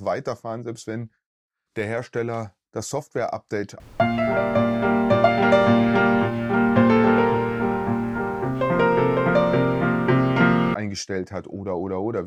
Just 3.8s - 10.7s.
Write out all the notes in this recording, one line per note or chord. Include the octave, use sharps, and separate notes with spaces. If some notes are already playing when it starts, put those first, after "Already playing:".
A#2 F5
E5
G3 A#3
D5
A#2 D5
G3 A#3
A#2 D5
F5
G3 A#3
D5
A#2
G3 A#3
A#2
G3 A#3
A#2 C5
A4
G3 A#3 A4
A#4
A#2
G3 A#3
A#2
G3 A#3
C3
C5
F3 A#3
A#4
C3 A4
C5
F3 A#3
D5
C3 A#4
F3 A#3
C3
F3 A#3